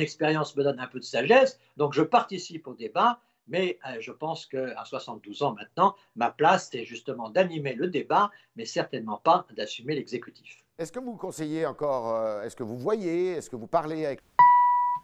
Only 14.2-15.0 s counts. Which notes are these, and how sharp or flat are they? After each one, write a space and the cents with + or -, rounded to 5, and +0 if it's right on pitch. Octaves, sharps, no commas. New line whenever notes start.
B5 -15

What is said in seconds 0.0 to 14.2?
expérience me donne un peu de sagesse. Donc, je participe au débat, mais euh, je pense qu'à 72 ans maintenant, ma place, c'est justement d'animer le débat, mais certainement pas d'assumer l'exécutif. Est-ce que vous conseillez encore, euh, est-ce que vous voyez, est-ce que vous parlez avec